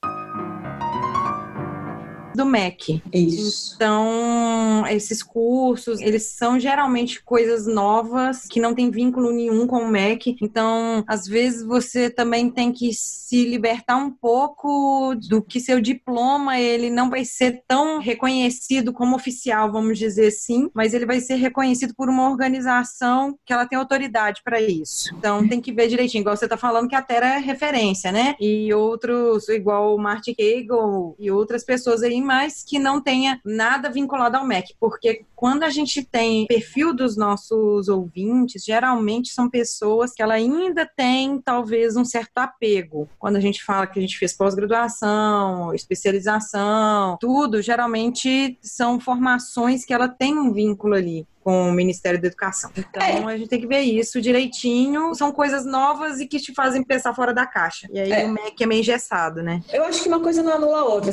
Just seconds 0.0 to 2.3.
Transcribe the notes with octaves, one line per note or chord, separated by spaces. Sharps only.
G#1 D#6
G#2 F3
C#2
A#5
B2 B5
C6
C#6
G#1 D6
G2 D3 F3
A1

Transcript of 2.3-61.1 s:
do MEC. Isso. Então, esses cursos, eles são geralmente coisas novas, que não tem vínculo nenhum com o MEC. Então, às vezes você também tem que se libertar um pouco do que seu diploma, ele não vai ser tão reconhecido como oficial, vamos dizer assim, mas ele vai ser reconhecido por uma organização que ela tem autoridade para isso. Então, tem que ver direitinho, igual você tá falando que a Terra é referência, né? E outros, igual o Martin Hagel e outras pessoas aí, mas que não tenha nada vinculado ao MEC, porque quando a gente tem perfil dos nossos ouvintes, geralmente são pessoas que ela ainda tem talvez um certo apego. Quando a gente fala que a gente fez pós-graduação, especialização, tudo, geralmente são formações que ela tem um vínculo ali com o Ministério da Educação. Então a gente tem que ver isso direitinho. São coisas novas e que te fazem pensar fora da caixa. E aí É. o MEC é meio engessado, né? Eu acho que uma coisa não anula a outra.